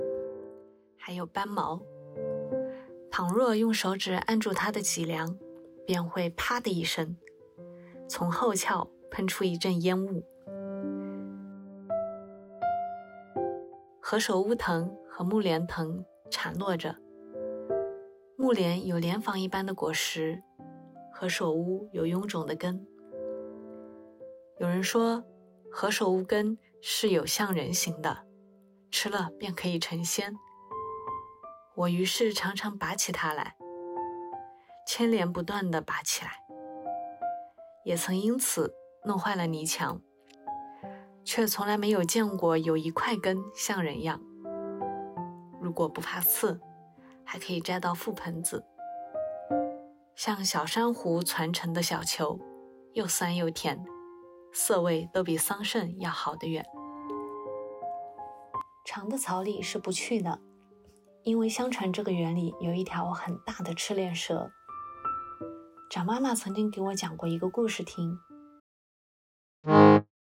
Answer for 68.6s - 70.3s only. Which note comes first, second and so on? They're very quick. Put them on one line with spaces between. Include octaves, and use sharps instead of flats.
D#3 G#3 G#2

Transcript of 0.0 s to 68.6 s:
还有斑毛。倘若用手指按住它的脊梁，便会啪的一声，从后窍喷出一阵烟雾。何首乌藤和木莲藤缠络着，木莲有莲房一般的果实，何首乌有臃肿的根。有人说，何首乌根是有像人形的，吃了便可以成仙。我于是常常拔起它来，牵连不断地拔起来，也曾因此弄坏了泥墙，却从来没有见过有一块根像人样。如果不怕刺，还可以摘到覆盆子，像小珊瑚攒成的小球，又酸又甜，色味都比桑葚要好得远。长的草里是不去的。因为相传这个园里有一条很大的赤练蛇。长妈妈曾经给我讲过一个故事听。